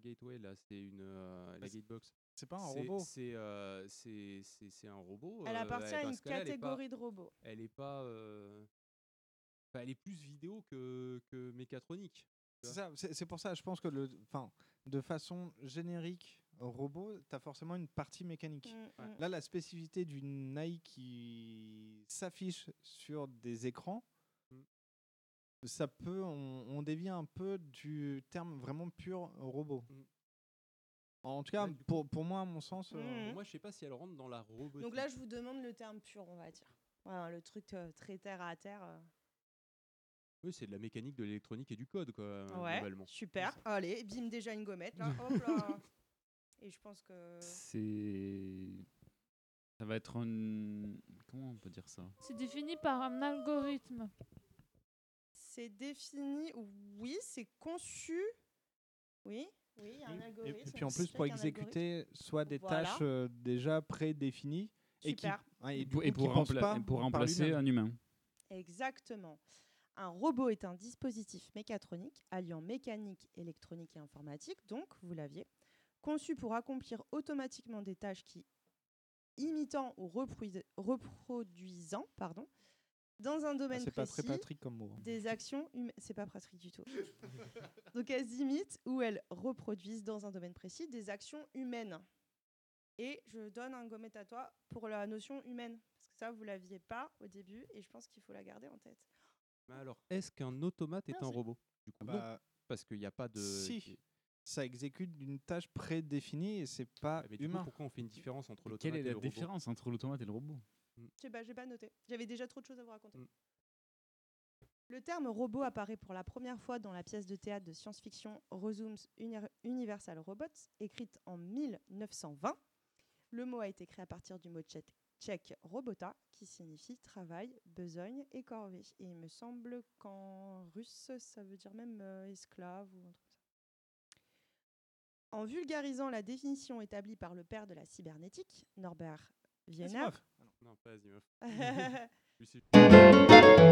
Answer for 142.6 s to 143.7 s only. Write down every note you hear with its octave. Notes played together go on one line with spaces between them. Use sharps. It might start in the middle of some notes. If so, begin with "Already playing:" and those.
B2 G#3 D4
G3 A3 F4 C5
C#4
D#4 F#4 A4 E5 F5
C#5
E3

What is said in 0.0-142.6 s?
gateway là, c'est une euh, la c'est- gatebox. C'est pas un robot. C'est euh, c'est c'est- c'est un robot. Elle euh, appartient à dans une pas- catégorie de robots. Elle est pas. euh, enfin, elle est plus vidéo que, que mécatronique. C'est ça, pour ça, je pense que le, enfin, de façon générique, robot, tu as forcément une partie mécanique. Mm, mm. Là, la spécificité d'une AI qui s'affiche sur des écrans, Mm. ça peut, on, on dévie un peu du terme vraiment pur robot. En tout cas, Ouais, pour, pour moi, à mon sens, euh, Moi, je sais pas si elle rentre dans la robotique. Donc là, je vous demande le terme pur, on va dire. Voilà, le truc euh, très terre à terre. euh. Oui, c'est de la mécanique, de l'électronique et du code, quoi, Ouais, globalement. super. Allez, bim, déjà une gommette, là. Hop là. Et je pense que... C'est. Ça va être un. Comment on peut dire ça? C'est défini par un algorithme. C'est défini, oui, c'est conçu. Oui, oui, il y a un algorithme. et puis en plus, pour exécuter soit des Voilà. tâches euh, déjà prédéfinies et qui, ouais, et pour, coup, et qui pour pensent rempla- pas et pour par remplacer un humain. Exactement. Un robot est un dispositif mécatronique alliant mécanique, électronique et informatique, donc, vous l'aviez, conçu pour accomplir automatiquement des tâches qui, imitant ou reproduis- reproduisant, pardon, dans un Ah, domaine C'est pas très précis, Patrick comme mot. hein. des actions humaines. C'est pas pratique du tout. Donc elles imitent ou elles reproduisent dans un domaine précis des actions humaines. Et je donne un gommette à toi pour la notion humaine. Parce que ça, vous l'aviez pas au début et je pense qu'il faut la garder en tête. Mais alors, est-ce qu'un automate est un robot Du coup, Ah non, bah, parce qu'il n'y a pas de. si, ça exécute une tâche prédéfinie et c'est pas Ah, mais du coup, humain. pourquoi on fait une différence entre Quelle l'automate est et la le robot différence entre l'automate et le robot Je sais pas, j'ai pas noté. J'avais déjà trop de choses à vous raconter. Mm. Le terme robot apparaît pour la première fois dans la pièce de théâtre de science-fiction Resumes Uni- Universal Robots, écrite en 1920. Le mot a été créé à partir du mot tchèque, tchèque robota, qui signifie travail, besogne et corvée. Et il me semble qu'en russe, ça veut dire même euh, esclave ou un truc. En vulgarisant la définition établie par le père de la cybernétique, Norbert Wiener. Ah non, non, pas Asimov. Lui, c'est